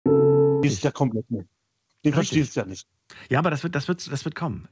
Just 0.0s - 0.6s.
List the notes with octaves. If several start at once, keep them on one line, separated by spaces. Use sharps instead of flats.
C#3 A4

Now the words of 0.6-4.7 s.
richtig. du ja komplett nicht. Den Richtig. verstehst du ja nicht. Ja, aber das wird, das wird, das wird kommen.